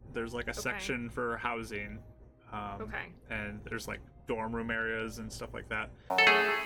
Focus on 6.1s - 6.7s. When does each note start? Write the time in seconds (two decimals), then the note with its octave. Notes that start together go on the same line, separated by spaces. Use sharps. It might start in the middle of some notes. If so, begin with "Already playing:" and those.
Already playing: F#2
6.18 A4
6.27 A3 G#4